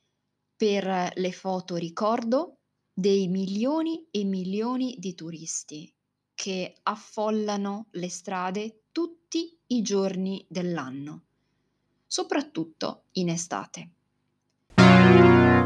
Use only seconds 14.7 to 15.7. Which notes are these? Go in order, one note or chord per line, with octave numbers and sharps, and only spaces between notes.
F#2 B2 F#3 F4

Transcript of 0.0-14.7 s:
per le foto ricordo dei milioni e milioni di turisti che affollano le strade tutti i giorni dell'anno, soprattutto in estate.